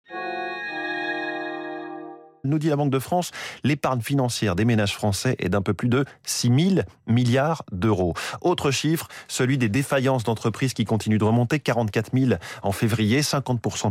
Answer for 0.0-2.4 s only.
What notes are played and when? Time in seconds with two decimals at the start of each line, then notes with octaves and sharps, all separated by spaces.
0.10 A2 F3 F#4 G#5 A#6
0.68 D#3 F4 G4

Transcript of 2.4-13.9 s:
nous dit la Banque de France, l'épargne financière des ménages français est d'un peu plus de 6 000 milliards d'euros. Autre chiffre, celui des défaillances d'entreprises qui continuent de remonter, 44 000 en février, 50%